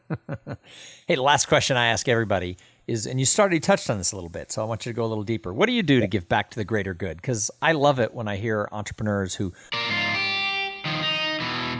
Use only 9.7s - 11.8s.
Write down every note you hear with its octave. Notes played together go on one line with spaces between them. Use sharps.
A#4 D5
G#2 F4
G4
D#3 F3
D#4
B2 E3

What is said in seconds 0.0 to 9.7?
hey, the last question I ask everybody is, and you started touched on this a little bit, so I want you to go a little deeper. What do you do to give back to the greater good? Because I love it when I hear entrepreneurs who